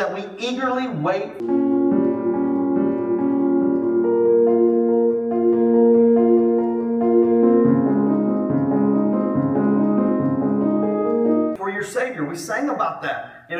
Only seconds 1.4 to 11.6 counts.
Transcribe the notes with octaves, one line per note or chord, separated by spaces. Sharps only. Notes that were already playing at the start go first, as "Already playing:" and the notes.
Already playing: A#2
C#4
A#2
G3
A#2
C#4
A#2
G3
A#2
C#4
A#2
G3
A#2
A#4
A#3
F4
A#3
A#4
A#3
F4
A#3
A#4
A#3
F4
A#3
A#4
A#3
F4
A#3
C4
C#3
G#3
D#4
C4
C#3
G#3
D#4
C4
C#3
G#3
D#4
C4
C#3
G#3
D#4
G#4
A#3
D#4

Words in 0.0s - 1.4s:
that we eagerly wait